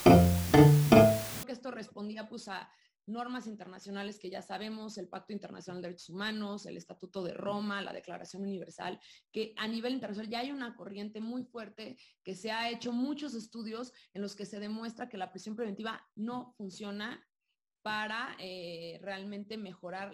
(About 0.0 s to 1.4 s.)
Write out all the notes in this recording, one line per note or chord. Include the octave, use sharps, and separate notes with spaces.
F2
D3
A2